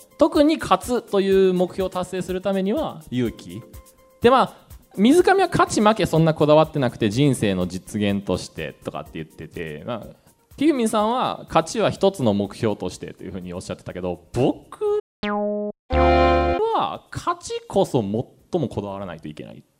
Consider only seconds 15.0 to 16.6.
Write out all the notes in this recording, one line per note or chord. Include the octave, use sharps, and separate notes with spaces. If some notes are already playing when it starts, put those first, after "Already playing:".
G#3
D2 C4 F4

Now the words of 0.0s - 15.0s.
特に勝つという目標を達成するためには勇気。でまあ水上は勝ち負けそんなこだわってなくて人生の実現としてとかって言ってて、まあ、キフミンさんは勝ちは一つの目標としてというふうにおっしゃってたけど僕